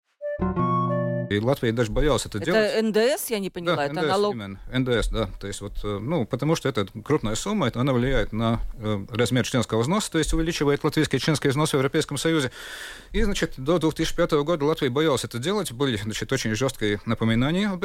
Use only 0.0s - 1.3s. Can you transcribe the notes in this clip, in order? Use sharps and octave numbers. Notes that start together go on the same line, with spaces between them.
D5
D#1 F#3 F4
B2 F3 C#6
D5